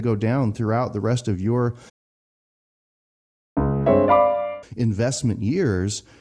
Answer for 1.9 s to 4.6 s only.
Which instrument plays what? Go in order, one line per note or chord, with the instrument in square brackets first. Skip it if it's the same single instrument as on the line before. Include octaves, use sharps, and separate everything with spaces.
[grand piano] C#2
G2 G#3 C4 C#5 E5
D5 F5 B5 D6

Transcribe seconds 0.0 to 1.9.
to go down throughout the rest of your